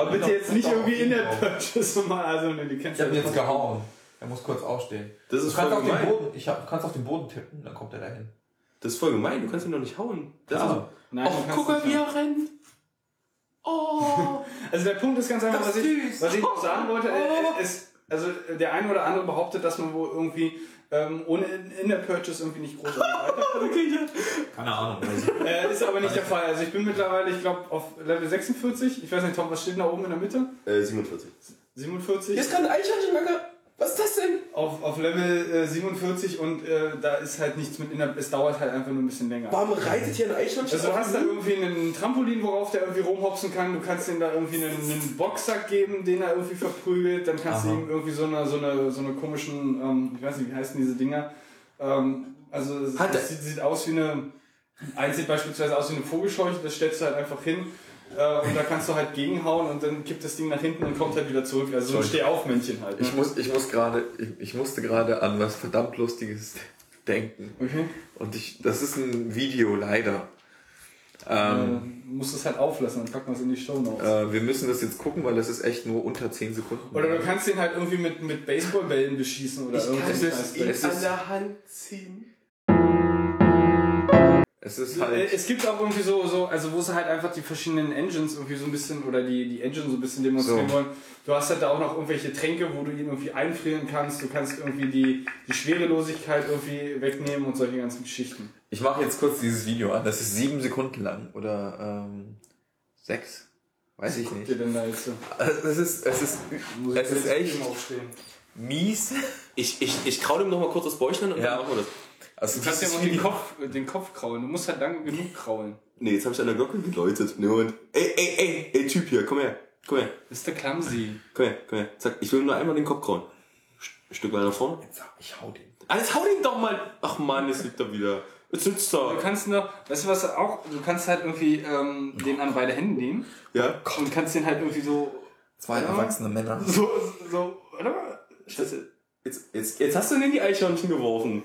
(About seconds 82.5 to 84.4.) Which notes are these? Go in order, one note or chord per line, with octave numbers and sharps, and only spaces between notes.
F2 E3
F2 E3
C#5
F2 C#3 E3 C5 E5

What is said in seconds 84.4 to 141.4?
Es ist Äh, halt. Es gibt auch irgendwie so, so, also wo sie halt einfach die verschiedenen Engines irgendwie so ein bisschen oder die, die Engine so ein bisschen demonstrieren So. wollen. Du hast halt da auch noch irgendwelche Tränke, wo du ihn irgendwie einfrieren kannst. Du kannst irgendwie die, die Schwerelosigkeit irgendwie wegnehmen und solche ganzen Geschichten. Ich mache jetzt kurz dieses Video an. Das ist sieben Sekunden lang oder ähm, sechs. Weiß ich nicht. dir denn da jetzt so? Es ist, es ist, es ist echt aufstehen. mies. Ich, ich, ich kraule ihm noch mal kurz das Bäuchlein und Ja. dann machen wir das. Also Du kannst ja dieses auch den Kopf, den Kopf kraulen. Du musst halt lange genug kraulen. Nee, jetzt habe ich an der Glocke geläutet. Nee, Moment. Ey, ey, ey, ey, Typ hier, komm her. Komm her, Das ist der Clumsy. komm her, komm her. Zack, ich will nur einmal den Kopf kraulen. Ein Stück weiter nach vorne. Ich hau den. Ah, jetzt hau den doch mal. Ach man, jetzt liegt er wieder. Jetzt sitzt Du er. kannst noch, weißt du was auch, du kannst halt irgendwie ähm, den an beide Hände nehmen Ja. und kannst den halt irgendwie so, Zwei Ja. erwachsene Männer. so, so, oder? Jetzt, jetzt, jetzt hast du ihn in die Eichhörnchen geworfen.